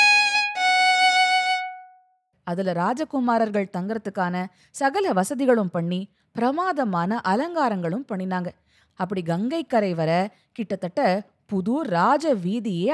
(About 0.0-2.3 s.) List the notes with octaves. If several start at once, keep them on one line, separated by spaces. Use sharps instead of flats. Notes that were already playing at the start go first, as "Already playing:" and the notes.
Already playing: G#5
F#5